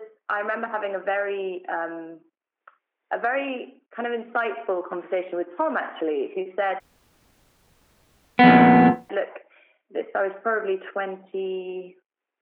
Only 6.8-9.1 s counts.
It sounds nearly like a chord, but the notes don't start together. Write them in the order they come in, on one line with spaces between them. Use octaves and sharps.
B3 F2 A#2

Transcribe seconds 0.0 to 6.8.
I remember having a very um, a very kind of insightful conversation with Tom actually, who said,